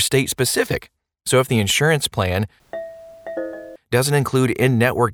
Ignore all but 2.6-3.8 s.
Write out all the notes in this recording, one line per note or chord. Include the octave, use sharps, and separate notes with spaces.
E5
E5
E4 A4 C5 D#5
D#5